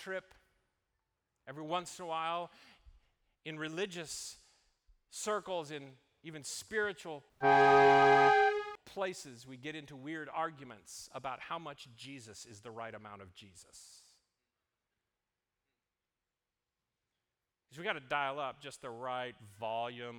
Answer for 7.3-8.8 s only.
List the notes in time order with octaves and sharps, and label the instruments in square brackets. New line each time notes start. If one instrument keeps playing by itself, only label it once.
[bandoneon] C#3 [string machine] G#4 [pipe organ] G5